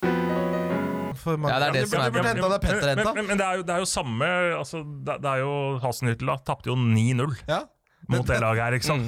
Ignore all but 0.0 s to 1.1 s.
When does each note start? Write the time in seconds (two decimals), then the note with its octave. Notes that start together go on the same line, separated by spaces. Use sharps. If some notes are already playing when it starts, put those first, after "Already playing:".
0.03 F2 F3 B3 F#4
0.29 D#5
0.36 C#5
0.53 D#5
0.70 F#2 C#3 G#3 B3 C#5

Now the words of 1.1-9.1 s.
For Ja, det er det som er problemet. da Petter men, men, men det, er jo, det er jo samme altså, det, det er jo Hasenhyttel da, tapte jo 9-0 Ja. Mot det laget her, ikke sant?